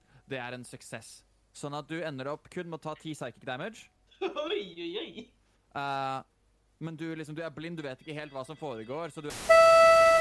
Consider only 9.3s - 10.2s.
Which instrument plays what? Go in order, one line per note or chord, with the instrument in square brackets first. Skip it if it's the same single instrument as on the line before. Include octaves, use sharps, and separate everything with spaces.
[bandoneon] E5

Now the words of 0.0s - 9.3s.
Det er en suksess. Sånn at du ender opp kun med å ta ti psychic damage. Oi, oi, oi. Eh, men du, liksom, du er blind, du vet ikke helt hva som foregår, så du